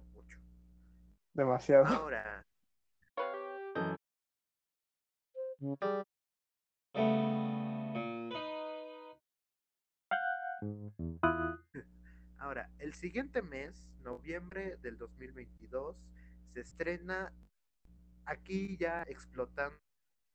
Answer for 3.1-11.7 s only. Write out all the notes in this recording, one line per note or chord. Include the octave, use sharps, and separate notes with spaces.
C3 B4 C#5 F5
G4
F#2 E3 A4 D#5 G6
C5
C#3
G3 G#4
C#3 G3 A3 B3
A#2
D#4 B4
F5 F#5 F#6 G6
G#2
E2
E2 E4 F4 D#6 F#6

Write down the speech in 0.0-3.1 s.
Mucho. Demasiado. Ahora,